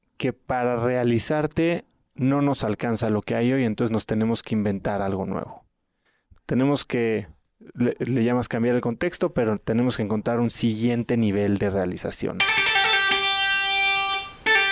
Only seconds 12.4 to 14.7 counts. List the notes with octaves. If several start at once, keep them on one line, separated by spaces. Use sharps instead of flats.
G4
A4
G4
A4
G4
A4
G4
G4
A4
G4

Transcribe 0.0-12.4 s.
que para realizarte no nos alcanza lo que hay hoy, entonces nos tenemos que inventar algo nuevo. Tenemos que, le, le llamas cambiar el contexto, pero tenemos que encontrar un siguiente nivel de realización,